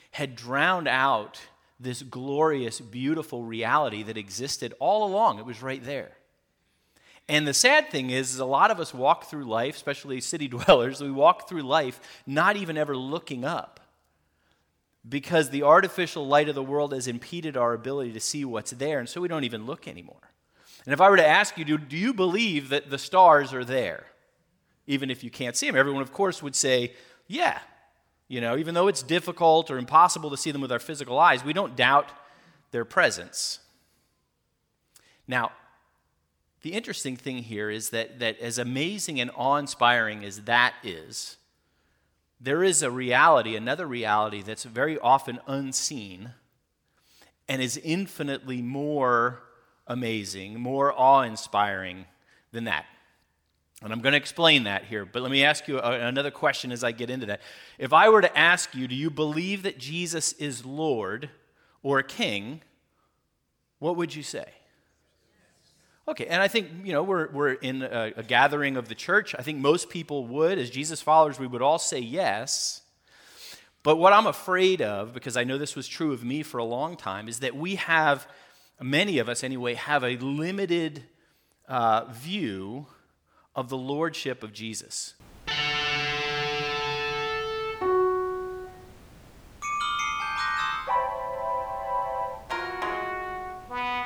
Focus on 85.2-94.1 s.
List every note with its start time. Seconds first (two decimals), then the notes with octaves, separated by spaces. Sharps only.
85.48 A4 F#5
87.81 F#4
89.62 D6 C#7 D#7
89.80 B5 D#6 F6 F#7 G7
89.99 A5 C7 C#7 D#7
90.20 G#5 A5 G6
90.36 A#5 C6 D6 E6 F#6 A#6
90.57 A5 C6 D#6 E6 G#6 E7
90.87 C5 C#5 E5 G5 A5 B5
92.50 E3 F4 F#4 A#4
92.82 G#3 F4
93.69 B3